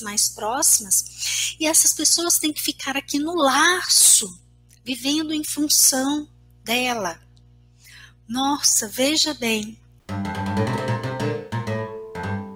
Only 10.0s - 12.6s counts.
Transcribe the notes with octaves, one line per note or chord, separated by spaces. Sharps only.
G2
F2
G2
G2
A2
C3
A#2
C3
A#2
C3
A#2 D3
A#2
A2
F2
G2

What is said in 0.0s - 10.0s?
mais próximas, e essas pessoas têm que ficar aqui no laço, vivendo em função dela. Nossa, veja bem,